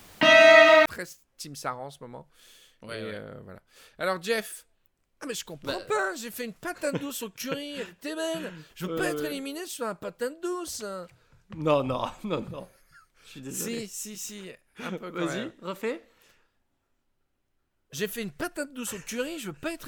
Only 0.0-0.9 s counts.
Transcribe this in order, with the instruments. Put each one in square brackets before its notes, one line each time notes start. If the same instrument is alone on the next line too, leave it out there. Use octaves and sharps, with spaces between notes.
[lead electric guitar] D#4 [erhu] E5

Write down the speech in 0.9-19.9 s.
très Team Saran en ce moment. Ouais, Et, ouais. euh, voilà. Alors, Jeff. Ah, mais je comprends Bah- pas. J'ai fait une patate douce au curry. Était belle. Je veux pas être éliminé sur un patate douce. hein. Non, non, non, non. Je suis désolé. Si, si, si. Un peu quand Vas-y, refais. J'ai fait une patate douce au curry, je veux pas être